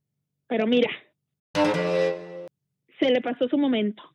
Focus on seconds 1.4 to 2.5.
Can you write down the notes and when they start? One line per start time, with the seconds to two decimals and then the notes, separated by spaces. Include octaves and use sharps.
1.55 G2
1.64 G#2
1.74 F2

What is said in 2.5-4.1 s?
se le pasó su momento.